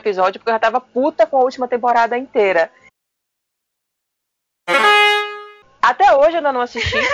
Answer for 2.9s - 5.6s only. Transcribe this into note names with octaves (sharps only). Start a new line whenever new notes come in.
F3
C#4
A3
G#4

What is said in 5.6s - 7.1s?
Até hoje eu ainda não assisti.